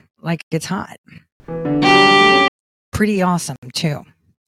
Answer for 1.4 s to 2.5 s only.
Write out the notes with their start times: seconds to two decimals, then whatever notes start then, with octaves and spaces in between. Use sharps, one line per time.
1.48 E3
1.65 D3
1.82 F#3 G4
1.94 G3
2.06 G3
2.20 A3
2.32 C#4